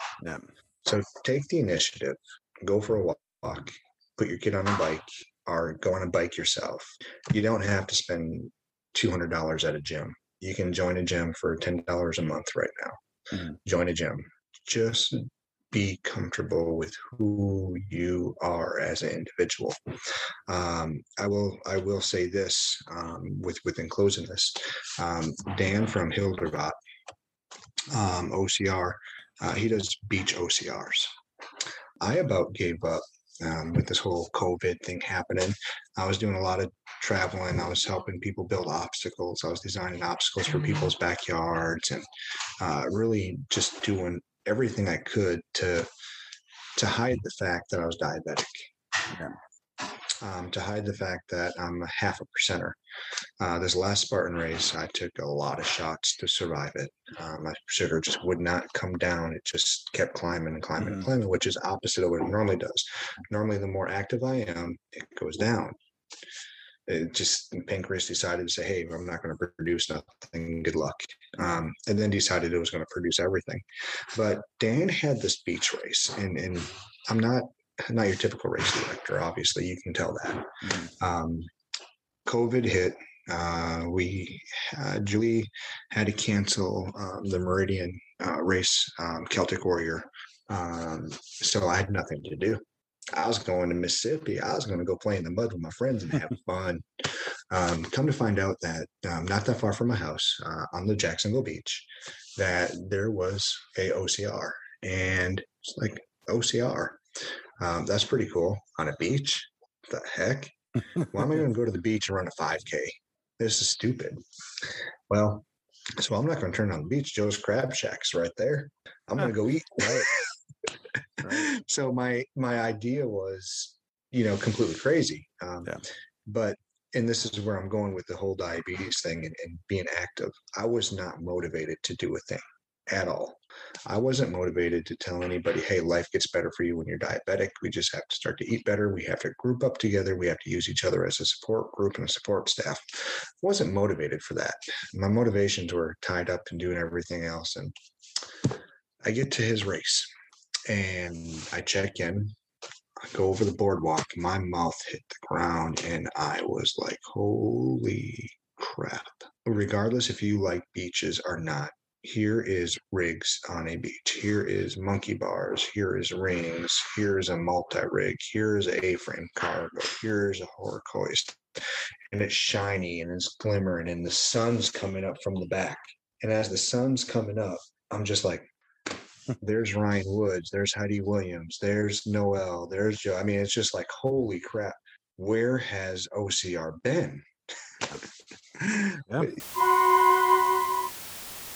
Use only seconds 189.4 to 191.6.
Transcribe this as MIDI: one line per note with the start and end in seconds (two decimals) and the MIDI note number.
189.55 190.82 66
189.55 190.82 83
189.55 190.82 84